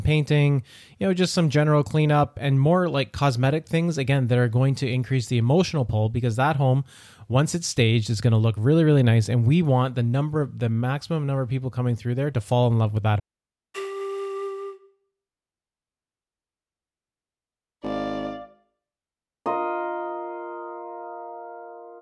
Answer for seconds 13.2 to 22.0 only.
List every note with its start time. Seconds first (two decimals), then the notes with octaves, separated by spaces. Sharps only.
13.76 G4
17.83 G#1 D5 F5
19.46 F4 A#4 D#5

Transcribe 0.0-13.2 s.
painting, you know, just some general cleanup and more like cosmetic things again that are going to increase the emotional pull because that home once it's staged it's going to look really really nice and we want the number of the maximum number of people coming through there to fall in love with that